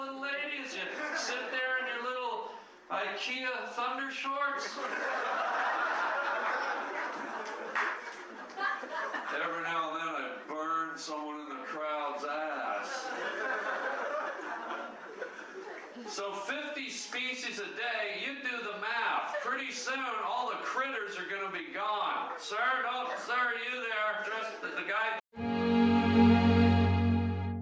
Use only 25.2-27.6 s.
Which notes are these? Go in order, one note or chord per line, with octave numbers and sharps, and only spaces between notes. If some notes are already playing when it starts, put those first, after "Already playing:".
F#2 A#3 G#4